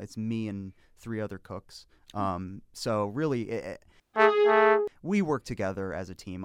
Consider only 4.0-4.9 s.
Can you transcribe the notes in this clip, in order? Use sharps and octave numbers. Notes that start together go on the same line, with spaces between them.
A3 G#4
A3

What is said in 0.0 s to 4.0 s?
It's me and three other cooks. Um, so really, it,